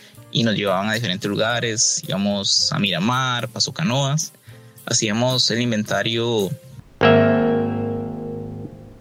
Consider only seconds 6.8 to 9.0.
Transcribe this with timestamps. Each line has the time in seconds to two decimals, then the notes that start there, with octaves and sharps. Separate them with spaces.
7.01 G#1 A#3 E5